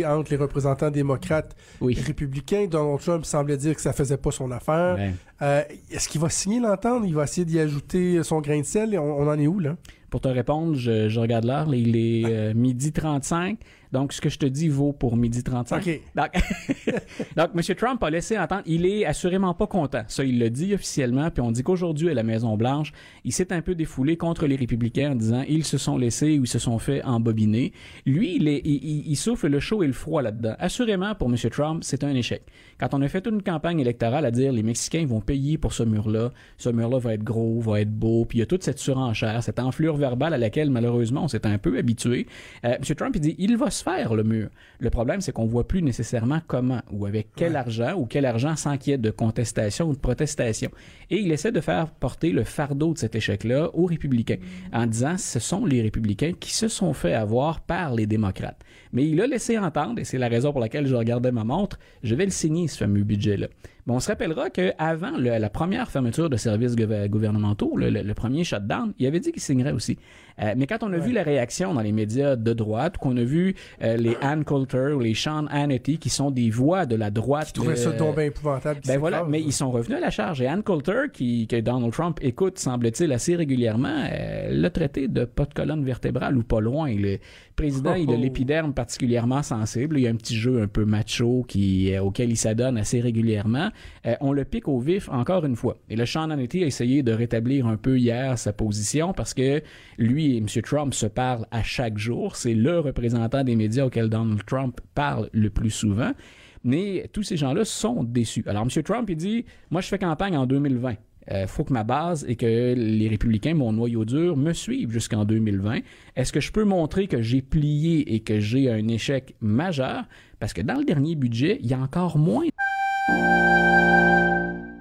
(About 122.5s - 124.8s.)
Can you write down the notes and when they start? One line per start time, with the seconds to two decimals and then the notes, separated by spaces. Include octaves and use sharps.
122.60 G5
123.08 A#1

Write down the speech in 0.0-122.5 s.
entre les représentants démocrates Oui. et républicains. Donald Trump semblait dire que ça faisait pas son affaire. Ouais. Est-ce qu'il va signer l'entente? Il va essayer d'y ajouter son grain de sel? Et on, on en est où, là? Pour te répondre, je, je regarde l'heure, il est euh, midi 35. Donc, ce que je te dis vaut pour midi 35. OK. Donc, donc, M. Trump a laissé entendre, il est assurément pas content. Ça, il le dit officiellement, puis on dit qu'aujourd'hui, à la Maison-Blanche, il s'est un peu défoulé contre les républicains en disant, ils se sont laissés ou ils se sont fait embobiner. Lui, il, est, il, il- il souffle le chaud et le froid là-dedans. Assurément, pour M. Trump, c'est un échec. Quand on a fait toute une campagne électorale à dire, les Mexicains vont payer pour ce mur-là, ce mur-là va être gros, va être beau, puis il y a toute cette surenchère, cette enflure verbale à laquelle, malheureusement, on s'est un peu habitué. Euh, M. Trump, il dit, il va se faire, le mur. Le problème, c'est qu'on voit plus nécessairement comment ou avec quel argent ou quel argent sans qu'il y ait de contestation ou de protestation. Et il essaie de faire porter le fardeau de cet échec-là aux républicains en disant, ce sont les républicains qui se sont fait avoir par les démocrates. Mais il a laissé entendre, et c'est la raison pour laquelle je regardais ma montre, je vais le signer, ce fameux budget-là. On se rappellera qu'avant la première fermeture de services gouver- gouvernementaux, le, le- le premier shutdown, il avait dit qu'il signerait aussi. Euh, mais quand on a vu la réaction dans les médias de droite, qu'on a vu euh, les Ann Coulter ou les Sean Hannity, qui sont des voix de la droite... Je trouvais ça euh, donc bien épouvantable. ben voilà, mais ils sont revenus à la charge. Et Ann Coulter, qui, que Donald Trump écoute, semble-t-il, assez régulièrement, l'a traité de pas de colonne vertébrale ou pas loin. Le président, il a Oh. l'épiderme particulièrement sensible. Il y a un petit jeu un peu macho qui, auquel il s'adonne assez régulièrement. Euh, on le pique au vif encore une fois. Et le Sean Hannity a essayé de rétablir un peu hier sa position parce que lui et M. Trump se parlent à chaque jour. C'est le représentant des médias auquel Donald Trump parle le plus souvent. Mais tous ces gens-là sont déçus. Alors, M. Trump, il dit, moi, je fais campagne en 2020. Euh, faut que ma base et que les républicains, mon noyau dur, me suivent jusqu'en 2020. Est-ce que je peux montrer que j'ai plié et que j'ai un échec majeur? Parce que dans le dernier budget, il y a encore moins